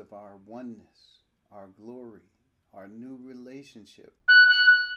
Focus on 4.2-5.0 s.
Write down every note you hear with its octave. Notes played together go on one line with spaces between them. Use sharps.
F#6
F#6